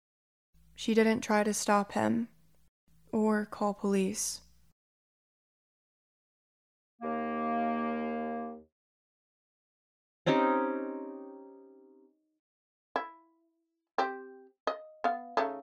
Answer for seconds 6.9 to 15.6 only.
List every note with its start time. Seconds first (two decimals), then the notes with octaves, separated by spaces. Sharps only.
7.02 D#2 A#3
10.26 C4 C#4 D#4 G4
12.96 E4
13.98 C4 G4
14.67 D#5
15.04 B3 F5
15.37 C#3 A3 D#4